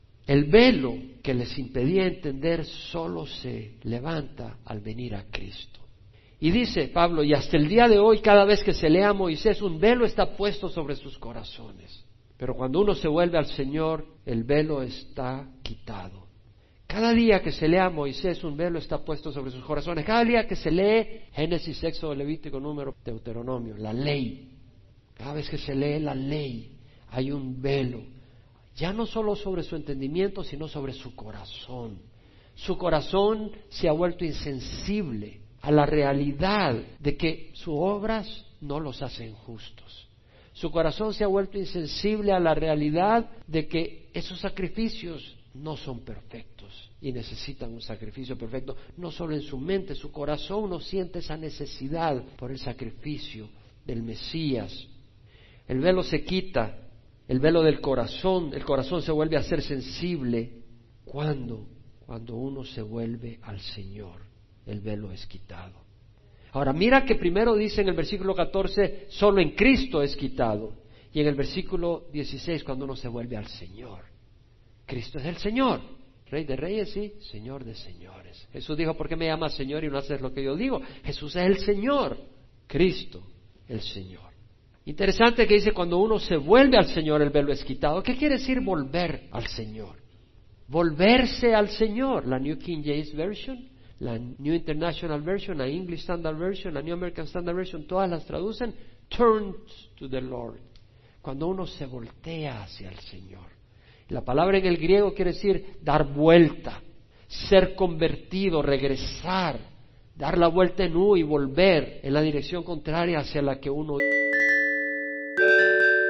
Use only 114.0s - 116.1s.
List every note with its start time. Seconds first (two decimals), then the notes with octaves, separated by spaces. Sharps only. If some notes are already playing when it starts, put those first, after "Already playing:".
Already playing: D4 A4 C#5 B6
114.12 B6
114.33 A6
114.40 B6
114.49 A6
115.37 F#4 A4 D5 G6
115.48 G6
115.58 A6
115.80 G6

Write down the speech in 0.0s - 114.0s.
El velo que les impedía entender solo se levanta al venir a Cristo. Y dice Pablo, y hasta el día de hoy, cada vez que se lea a Moisés, un velo está puesto sobre sus corazones. Pero cuando uno se vuelve al Señor, el velo está quitado. Cada día que se lea a Moisés, un velo está puesto sobre sus corazones. Cada día que se lee Génesis, Éxodo, Levítico, Número, Deuteronomio, la ley. Cada vez que se lee la ley, hay un velo. Ya no solo sobre su entendimiento, sino sobre su corazón. Su corazón se ha vuelto insensible a la realidad de que sus obras no los hacen justos. Su corazón se ha vuelto insensible a la realidad de que esos sacrificios no son perfectos y necesitan un sacrificio perfecto, no solo en su mente, su corazón no siente esa necesidad por el sacrificio del Mesías. El velo se quita, el velo del corazón, el corazón se vuelve a ser sensible. ¿Cuándo? Cuando uno se vuelve al Señor el velo es quitado. Ahora, mira que primero dice en el versículo 14, solo en Cristo es quitado. Y en el versículo 16, cuando uno se vuelve al Señor. Cristo es el Señor. Rey de reyes y Señor de señores. Jesús dijo, ¿por qué me llamas Señor y no haces lo que yo digo? Jesús es el Señor. Cristo, el Señor. Interesante que dice, cuando uno se vuelve al Señor, el velo es quitado. ¿Qué quiere decir volver al Señor? Volverse al Señor. La New King James Version la New International Version, la English Standard Version, la New American Standard Version, todas las traducen turn to the Lord. Cuando uno se voltea hacia el Señor. La palabra en el griego quiere decir dar vuelta, ser convertido, regresar, dar la vuelta en U y volver en la dirección contraria hacia la que uno